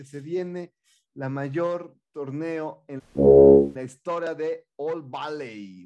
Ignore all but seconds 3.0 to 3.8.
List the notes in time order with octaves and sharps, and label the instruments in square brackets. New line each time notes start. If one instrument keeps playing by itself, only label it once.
[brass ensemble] C#2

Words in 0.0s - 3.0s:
se viene la mayor torneo en